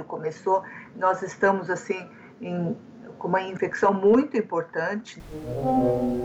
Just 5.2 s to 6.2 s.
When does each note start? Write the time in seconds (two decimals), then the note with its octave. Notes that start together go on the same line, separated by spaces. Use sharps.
5.29 D#3
5.40 B2
5.51 C#3
5.61 C4
5.72 B2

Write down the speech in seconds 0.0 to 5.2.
começou. Nós estamos assim em, com uma infecção muito importante,